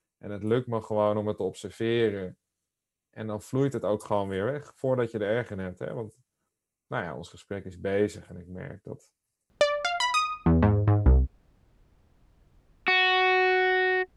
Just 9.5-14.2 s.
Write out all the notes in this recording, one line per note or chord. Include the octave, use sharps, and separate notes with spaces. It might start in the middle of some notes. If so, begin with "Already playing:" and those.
D5
F5
B5
D#6
E2
G#2
G#2
C2
F#4